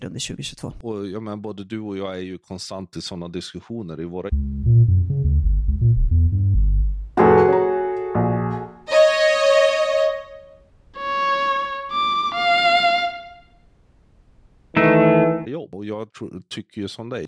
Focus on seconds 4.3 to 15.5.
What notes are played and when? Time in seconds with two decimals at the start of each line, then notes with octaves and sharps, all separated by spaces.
4.32 C#2
4.66 A#2
4.88 F#2
5.10 C#3
5.24 D2
5.43 G1
5.68 C#2
5.81 A#2
5.96 D1
6.11 E2
6.32 G2
6.54 G1
7.17 F1 A2 F#4 G#4 A4
7.48 C#4 A#5
8.15 A#1
8.90 C#5 D#5
10.98 C#5
11.92 D6
12.36 F5
14.77 D#3 E3 A3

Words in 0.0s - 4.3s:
det under 2022. Och jag menar, både du och jag är ju konstant i sådana diskussioner i våra